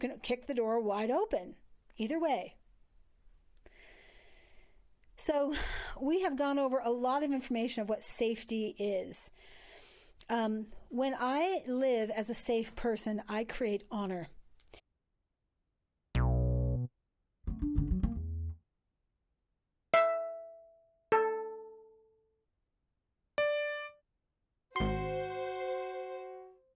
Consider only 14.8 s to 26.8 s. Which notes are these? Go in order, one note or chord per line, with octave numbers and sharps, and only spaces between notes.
B1 B2
A3 B3
D4
F#1 D3
F#3
A#3
E2
E5
A4
D5
G#1 F#4 C5 C6